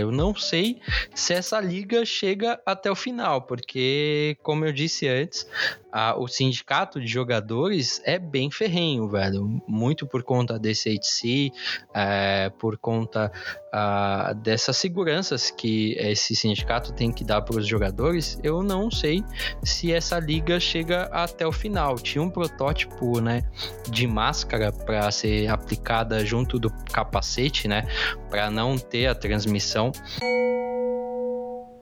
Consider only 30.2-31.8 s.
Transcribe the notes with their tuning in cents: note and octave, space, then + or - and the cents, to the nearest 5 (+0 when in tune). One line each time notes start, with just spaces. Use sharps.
A#3 +0 B4 +10 F#5 +0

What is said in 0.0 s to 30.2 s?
Eu não sei se essa liga chega até o final, porque, como eu disse antes, a, o sindicato de jogadores é bem ferrenho, velho. Muito por conta desse HC, é, por conta a, dessas seguranças que esse sindicato tem que dar para os jogadores, eu não sei se essa liga chega até o final. Tinha um protótipo, né, de máscara para ser aplicada junto do capacete, né, para não ter a transmissão